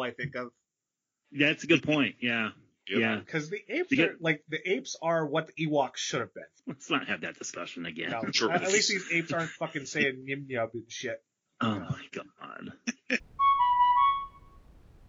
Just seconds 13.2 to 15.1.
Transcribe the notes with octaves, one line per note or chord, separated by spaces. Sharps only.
C#6
B5
B5
C#6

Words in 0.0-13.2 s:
I think of. Yeah, that's a good point. Yeah. Yep. Yeah. Because the apes You are like the apes are what the Ewoks should have been. Let's not have that discussion again. No, Sure. at, at least these apes aren't fucking saying yim yum and shit. Oh my God.